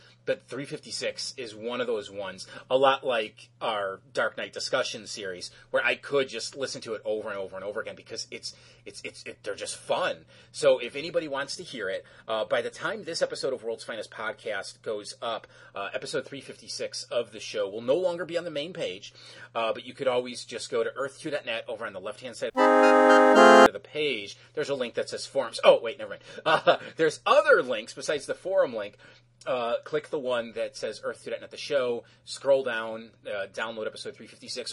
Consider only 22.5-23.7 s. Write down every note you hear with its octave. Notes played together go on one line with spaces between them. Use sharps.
C4 D#4 G#4 A5 B5
D#6 F6
F6 G6
A3 C4 F4 G#4 F6 G6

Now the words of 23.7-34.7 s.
of the page. There's a link that says forums. Oh wait, never mind. Uh, there's other links besides the forum link uh, click the one that says Earth2.net the show, scroll down, uh, download episode 356,